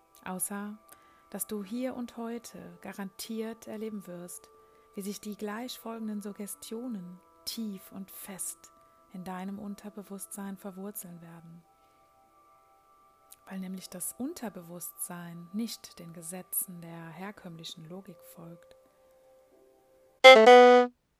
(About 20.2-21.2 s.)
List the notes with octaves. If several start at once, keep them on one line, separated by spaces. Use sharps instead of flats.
C4
A3
B3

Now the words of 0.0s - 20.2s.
außer dass du hier und heute garantiert erleben wirst, wie sich die gleichfolgenden Suggestionen tief und fest in deinem Unterbewusstsein verwurzeln werden. Weil nämlich das Unterbewusstsein nicht den Gesetzen der herkömmlichen Logik folgt.